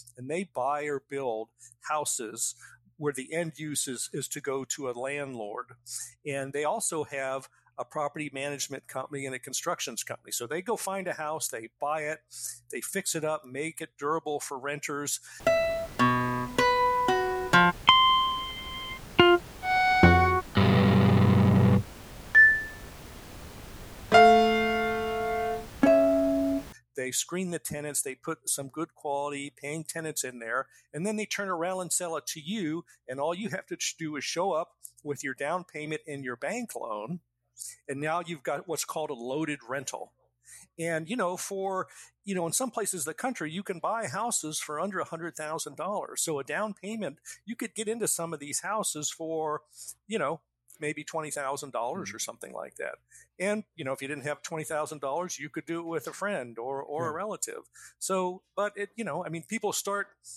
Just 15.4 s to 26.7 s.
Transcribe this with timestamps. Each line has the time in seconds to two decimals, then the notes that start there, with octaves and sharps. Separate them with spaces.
15.47 E5
15.99 B2
16.58 B4
17.08 F#4
17.53 F3
17.89 C6
19.20 F4
19.66 F#5
20.03 F2 F#4
20.57 B1 G2
22.35 A6
24.12 A3 F5
25.83 C#4 E5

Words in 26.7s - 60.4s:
They screen the tenants, they put some good quality paying tenants in there, and then they turn around and sell it to you. And all you have to do is show up with your down payment and your bank loan. And now you've got what's called a loaded rental. And, you know, for, you know, in some places of the country, you can buy houses for under a $100,000. So a down payment, you could get into some of these houses for, you know, maybe $20,000 mm-hmm. or something like that. And, you know, if you didn't have $20,000, you could do it with a friend or, or yeah. a relative. So, but it, you know, I mean, people start,